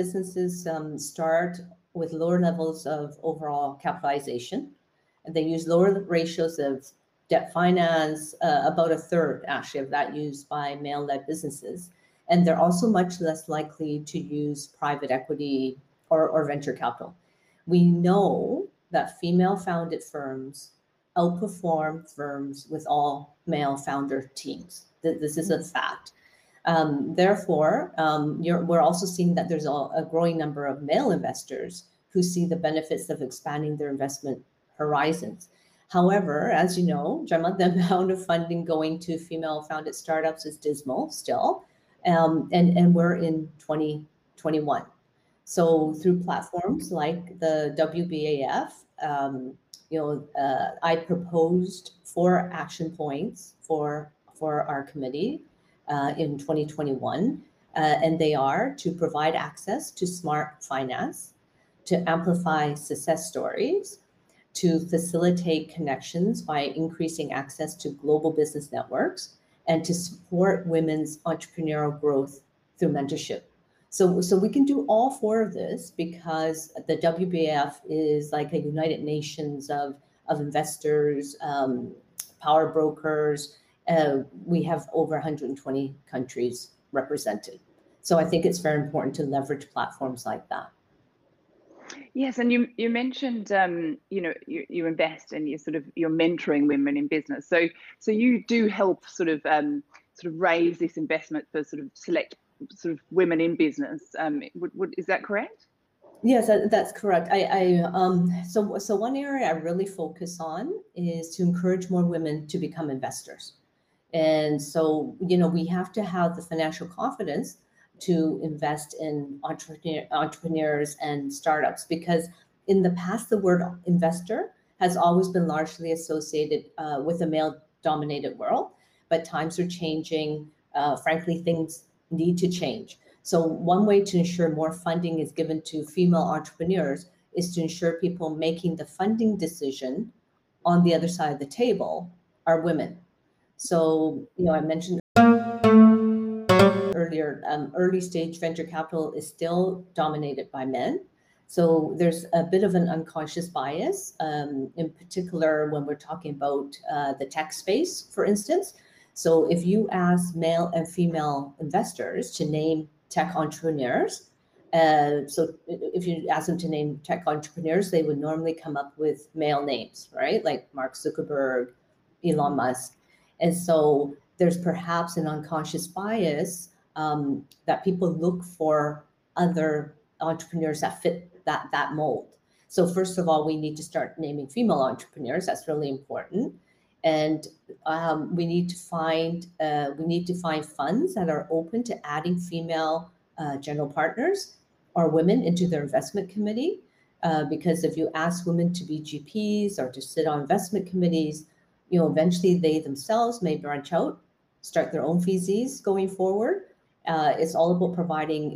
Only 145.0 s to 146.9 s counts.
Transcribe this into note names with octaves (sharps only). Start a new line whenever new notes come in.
A#3
A3
F#3
G3